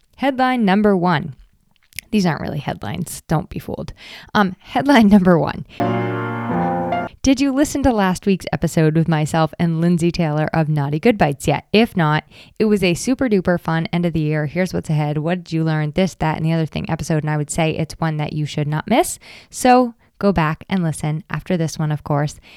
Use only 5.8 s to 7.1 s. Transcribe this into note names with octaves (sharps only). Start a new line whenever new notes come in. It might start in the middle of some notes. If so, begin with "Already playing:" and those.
Already playing: A#2 F#3 D4 F4 F5
F2 F3 B3
F5